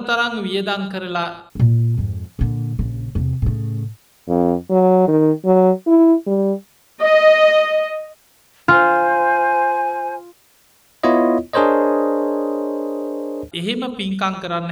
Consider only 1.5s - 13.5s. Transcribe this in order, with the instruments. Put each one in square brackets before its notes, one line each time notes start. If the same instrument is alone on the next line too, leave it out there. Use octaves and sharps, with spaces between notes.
[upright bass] A#2 E4
F2 G#2
A#2 D3
A#1 C#3
E2 C3
A2 C#3
[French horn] F2
F#3
D#3
F#3
E4
G3
[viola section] D#5
[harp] F4 [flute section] C5 G#5
[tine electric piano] B3 E4 F4 C#5 D#5
D4 G#4 A#4 C5 C#5 D#5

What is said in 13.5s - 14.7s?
එහෙම පින්කං කරන්න